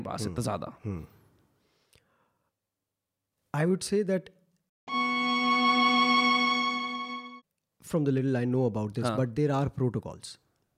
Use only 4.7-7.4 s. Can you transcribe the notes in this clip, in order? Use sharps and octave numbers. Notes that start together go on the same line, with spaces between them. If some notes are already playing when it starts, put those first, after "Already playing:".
B3 C#6